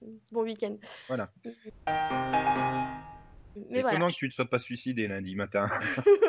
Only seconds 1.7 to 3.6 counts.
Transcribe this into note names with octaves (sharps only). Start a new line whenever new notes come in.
D#3 G5
C3
D#3 G#5
G#5
C3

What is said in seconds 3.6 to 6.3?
Mais voilà. étonnant que tu te sois pas suicidé lundi matin.